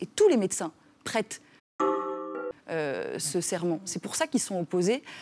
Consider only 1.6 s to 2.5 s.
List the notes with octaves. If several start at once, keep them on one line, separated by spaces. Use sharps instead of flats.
D#4 G4 C5 D6 E6
B4